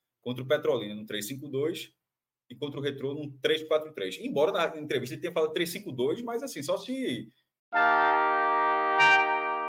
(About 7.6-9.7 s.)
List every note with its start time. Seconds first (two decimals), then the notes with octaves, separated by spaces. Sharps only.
7.74 A#3 D#4 G4 F5 A5
8.98 G5 A#5